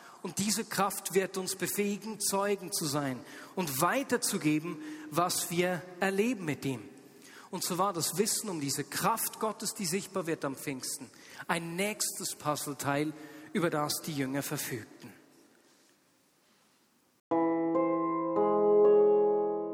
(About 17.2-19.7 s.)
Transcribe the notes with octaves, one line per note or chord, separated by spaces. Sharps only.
E3
C5
G#3
C#5